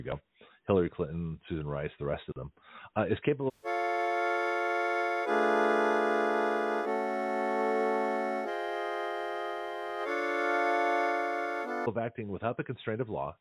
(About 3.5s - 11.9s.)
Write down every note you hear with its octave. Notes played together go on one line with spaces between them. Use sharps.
F4 A4 C#5 F5
A3 D4 F4 G#4 B4
A3 C#4 F#4 A4
F4 G#4 C5 D#5 G5
D4 F4 A4 C#5 F5
B3 D4 F4 A4